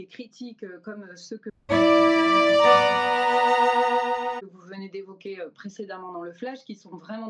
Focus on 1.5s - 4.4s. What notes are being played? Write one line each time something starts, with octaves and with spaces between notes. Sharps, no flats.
E4 D5
B3 A#5